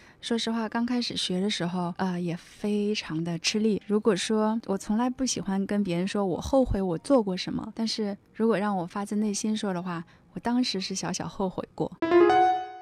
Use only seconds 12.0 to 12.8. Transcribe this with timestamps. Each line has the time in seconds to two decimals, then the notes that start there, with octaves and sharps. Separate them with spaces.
12.02 E4
12.11 F4
12.20 G#4
12.30 F#5